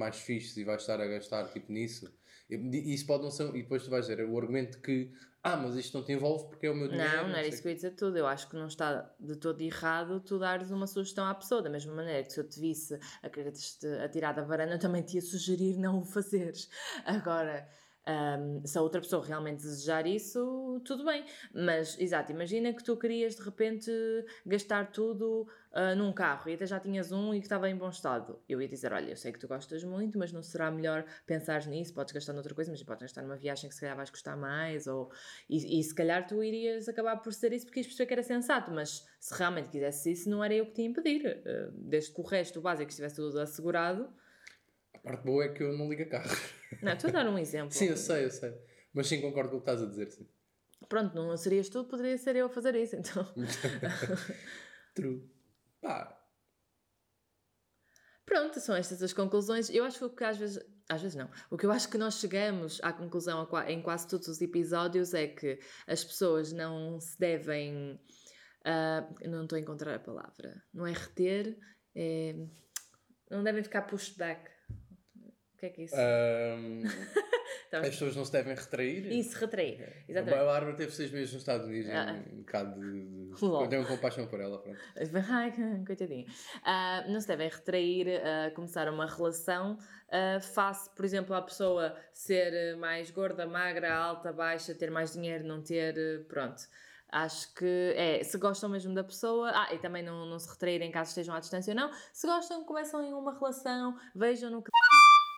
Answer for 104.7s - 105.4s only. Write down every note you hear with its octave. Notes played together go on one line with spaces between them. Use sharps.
A#5
F#6
D6